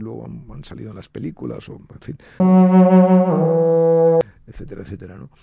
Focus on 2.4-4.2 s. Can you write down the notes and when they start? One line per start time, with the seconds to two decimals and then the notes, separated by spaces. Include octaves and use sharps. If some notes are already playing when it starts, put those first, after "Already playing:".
Already playing: F#3
3.32 D#3
3.42 E3